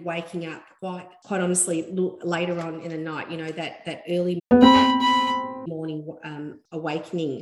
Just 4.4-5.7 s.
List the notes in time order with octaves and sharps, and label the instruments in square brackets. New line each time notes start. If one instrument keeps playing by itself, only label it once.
[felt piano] B3
[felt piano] C4 [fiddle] B5
[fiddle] B5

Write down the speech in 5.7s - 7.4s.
morning um, awakening.